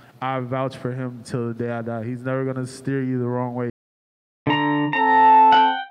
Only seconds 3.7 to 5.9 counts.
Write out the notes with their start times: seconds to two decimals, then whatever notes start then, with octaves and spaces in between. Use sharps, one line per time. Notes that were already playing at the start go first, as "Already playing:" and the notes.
4.47 D3 A#5
4.93 C4 A4 A5 A#5
5.52 F#5 G5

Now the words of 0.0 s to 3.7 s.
I vouch for him till the day I die. He's never gonna steer you the wrong way.